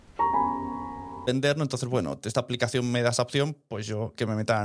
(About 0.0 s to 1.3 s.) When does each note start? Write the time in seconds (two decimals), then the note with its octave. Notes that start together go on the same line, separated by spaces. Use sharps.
0.19 A#5 C#6
0.33 G#5 B5